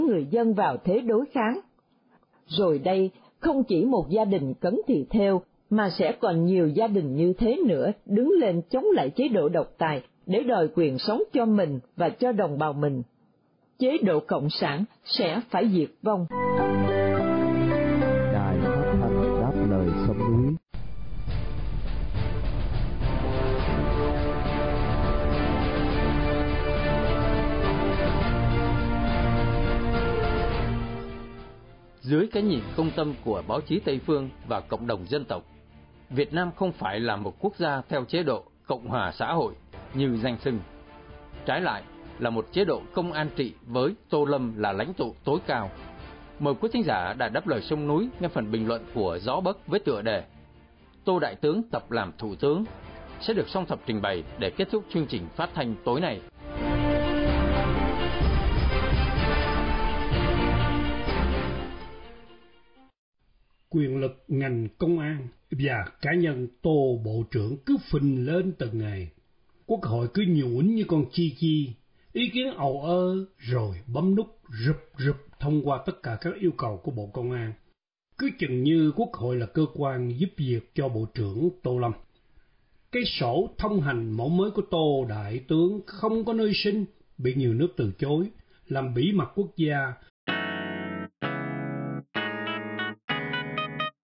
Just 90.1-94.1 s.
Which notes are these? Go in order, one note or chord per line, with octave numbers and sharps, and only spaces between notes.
F#2 E3 A3 D#4 F#4
C#2 C#3 E3 B3
A2 G#3 D#4 F#4
E4
F#4
D#2 C#3 G#3 B3 G#4
B4
D#5
D#5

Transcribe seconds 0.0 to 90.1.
người dân vào thế đối kháng. Rồi đây, không chỉ một gia đình cấn thị theo, mà sẽ còn nhiều gia đình như thế nữa đứng lên chống lại chế độ độc tài để đòi quyền sống cho mình và cho đồng bào mình. Chế độ cộng sản sẽ phải diệt vong. Đài phát thanh đáp lời sông núi. Dưới cái nhìn công tâm của báo chí Tây Phương và cộng đồng dân tộc, Việt Nam không phải là một quốc gia theo chế độ cộng hòa xã hội như danh xưng. Trái lại, là một chế độ công an trị với Tô Lâm là lãnh tụ tối cao. Mời quý thính giả đã đáp lời sông núi nghe phần bình luận của Gió Bất với tựa đề Tô Đại Tướng tập làm Thủ tướng sẽ được song thập trình bày để kết thúc chương trình phát thanh tối nay. quyền lực ngành công an và cá nhân Tô Bộ trưởng cứ phình lên từng ngày. Quốc hội cứ nhũn như con chi chi, ý kiến ầu ơ rồi bấm nút rụp rụp thông qua tất cả các yêu cầu của Bộ Công an. Cứ chừng như Quốc hội là cơ quan giúp việc cho Bộ trưởng Tô Lâm. Cái sổ thông hành mẫu mới của Tô Đại tướng không có nơi sinh, bị nhiều nước từ chối, làm bỉ mặt quốc gia,